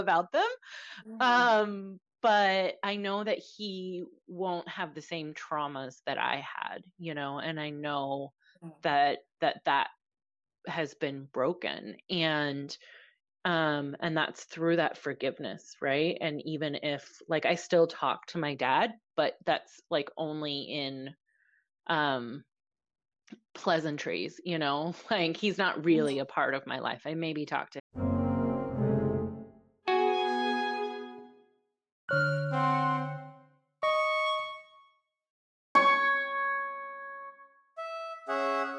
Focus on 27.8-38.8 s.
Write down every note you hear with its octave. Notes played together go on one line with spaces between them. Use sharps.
F#1 F#2 A#3 C4
F#1 C3 G#3 A3
B3 F#4 G#4 G#5
D3 C#5 F6 F#6
C4 F#5 C6
D#5 C#6
C#5 C#6
E5
C#4 G#4 E5 F#5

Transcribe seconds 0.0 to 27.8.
about them. Mm-hmm. Um, but I know that he won't have the same traumas that I had, you know, and I know mm. that that that has been broken and um and that's through that forgiveness, right? And even if like I still talk to my dad, but that's like only in um pleasantries, you know, like he's not really mm. a part of my life. I maybe talk to